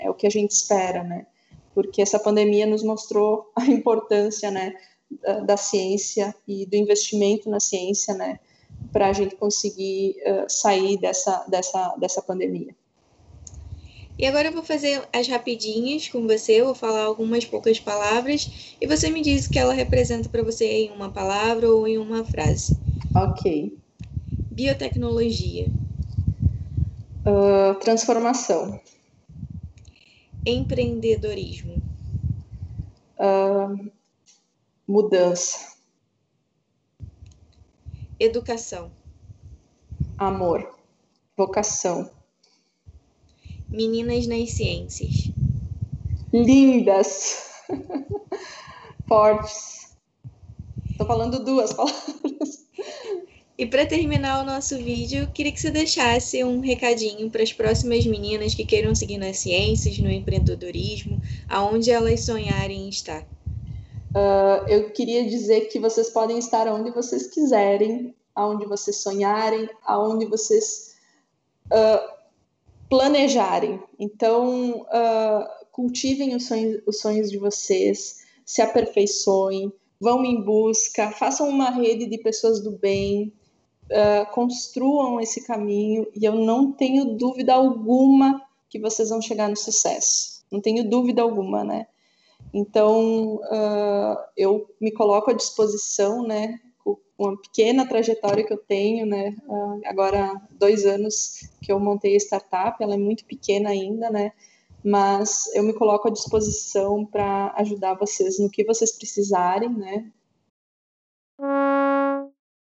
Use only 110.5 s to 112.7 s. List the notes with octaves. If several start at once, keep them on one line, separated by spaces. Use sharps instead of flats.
C#4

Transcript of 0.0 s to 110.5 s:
É o que a gente espera, né? Porque essa pandemia nos mostrou a importância, né, da, da ciência e do investimento na ciência, né, para a gente conseguir uh, sair dessa, dessa, dessa pandemia. E agora eu vou fazer as rapidinhas com você, eu vou falar algumas poucas palavras e você me diz o que ela representa para você em uma palavra ou em uma frase. Ok. Biotecnologia Uh, transformação. Empreendedorismo. Uh, mudança. Educação. Amor. Vocação. Meninas nas ciências. Lindas. Fortes. Estou falando duas palavras. E para terminar o nosso vídeo, queria que você deixasse um recadinho para as próximas meninas que queiram seguir nas ciências, no empreendedorismo, aonde elas sonharem estar. Uh, eu queria dizer que vocês podem estar onde vocês quiserem, aonde vocês sonharem, aonde vocês uh, planejarem. Então, uh, cultivem os sonhos, os sonhos de vocês, se aperfeiçoem, vão em busca, façam uma rede de pessoas do bem, uh, construam esse caminho e eu não tenho dúvida alguma que vocês vão chegar no sucesso. Não tenho dúvida alguma, né? Então, uh, eu me coloco à disposição, né? Uma pequena trajetória que eu tenho, né? Uh, agora, dois anos que eu montei a startup, ela é muito pequena ainda, né? Mas eu me coloco à disposição para ajudar vocês no que vocês precisarem, né?